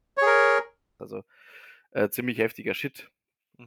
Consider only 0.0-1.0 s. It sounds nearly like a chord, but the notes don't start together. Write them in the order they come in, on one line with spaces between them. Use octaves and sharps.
C#5 G#4 A#4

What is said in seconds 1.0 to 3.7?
Also, äh, ziemlich heftiger Shit. Mhm.